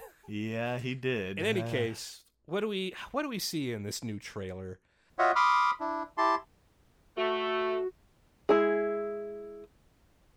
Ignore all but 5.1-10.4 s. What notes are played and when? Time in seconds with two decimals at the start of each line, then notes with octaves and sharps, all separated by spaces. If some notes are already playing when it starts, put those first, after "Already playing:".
5.19 F4 F#4 C#5 D#5 E5 F#5
5.36 B5 C6 D6 D#6 F6
5.80 D4 E4
6.18 E4 G4 A5 C6
7.17 A3 F#4
8.49 G#3 E4 G#4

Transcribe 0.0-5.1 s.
yeah, he did. In any case, what do we what do we see in this new trailer?